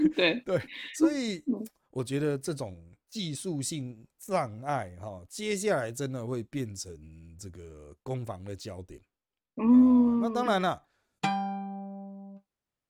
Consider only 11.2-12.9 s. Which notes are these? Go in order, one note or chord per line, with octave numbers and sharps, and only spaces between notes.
G3 G5